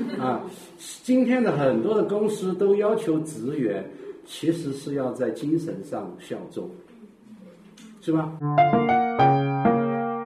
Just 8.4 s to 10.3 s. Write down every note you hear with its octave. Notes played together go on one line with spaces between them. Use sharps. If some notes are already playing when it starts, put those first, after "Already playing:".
Already playing: D3
F5
A#3
F#5
C#3 G5
A#3